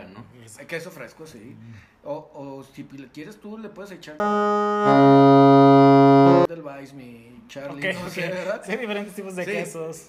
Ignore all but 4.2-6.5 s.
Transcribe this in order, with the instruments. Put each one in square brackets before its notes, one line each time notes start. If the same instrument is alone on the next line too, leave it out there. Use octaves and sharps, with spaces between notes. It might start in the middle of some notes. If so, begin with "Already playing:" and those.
Already playing: [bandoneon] G#3
C#3
F3